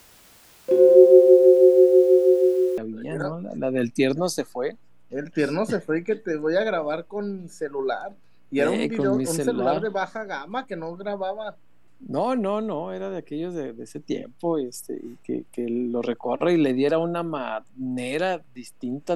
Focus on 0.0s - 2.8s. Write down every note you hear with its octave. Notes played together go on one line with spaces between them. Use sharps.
F#4 C5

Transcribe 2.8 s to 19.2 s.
había, ¿no? La, del tierno se fue. El tierno se fue y que te voy a grabar con mi celular. Y era un eh, video, un celular de baja gama que no grababa no, no, no, era de aquellos de, ese tiempo, este, y que, que, lo recorre y le diera una manera distinta